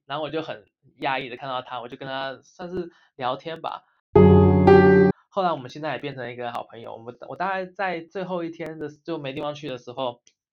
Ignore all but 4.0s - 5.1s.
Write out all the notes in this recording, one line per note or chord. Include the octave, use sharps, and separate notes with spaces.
F#2 D3 F#3 G#4
G4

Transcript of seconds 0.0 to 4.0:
然后我就很讶异的看到他，我就跟他算是聊天吧。